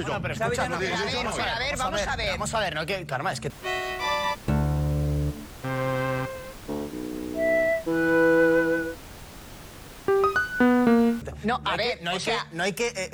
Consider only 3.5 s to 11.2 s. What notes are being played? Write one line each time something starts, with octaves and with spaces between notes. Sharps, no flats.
F#4 D#5 E5
D5 A5 B5 D6 A6
D2
C3 C5
D2
B1
E5
E3 B4
G4
D#6
F#6
B3
A#3